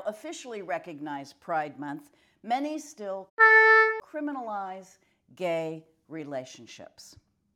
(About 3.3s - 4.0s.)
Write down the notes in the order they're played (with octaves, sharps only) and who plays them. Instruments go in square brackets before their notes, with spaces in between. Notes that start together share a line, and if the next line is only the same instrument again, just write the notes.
[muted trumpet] A4